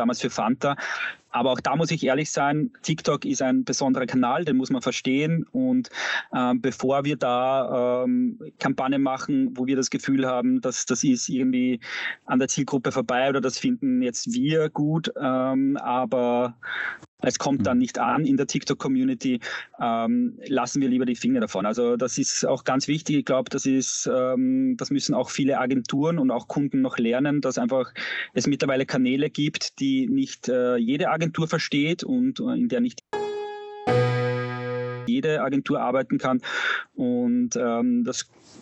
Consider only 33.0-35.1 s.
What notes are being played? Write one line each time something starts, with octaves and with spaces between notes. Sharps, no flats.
G#4
B2 B3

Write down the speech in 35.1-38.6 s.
jede Agentur arbeiten kann. Und ähm, das